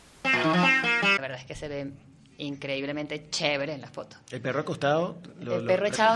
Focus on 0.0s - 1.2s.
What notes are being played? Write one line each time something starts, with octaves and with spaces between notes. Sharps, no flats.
C4
A#2
D#3
F3
C4
A#3
G3